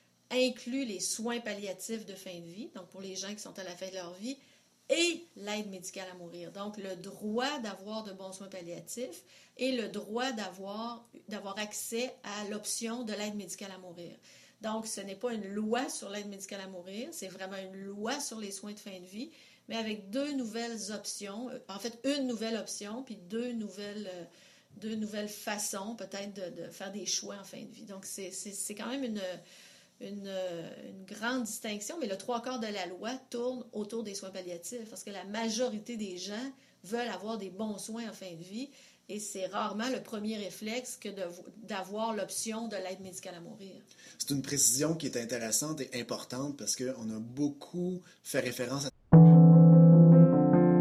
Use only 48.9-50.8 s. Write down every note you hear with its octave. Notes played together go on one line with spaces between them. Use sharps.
D3 E3
C4
C4
C4
F3
C4
D3
F3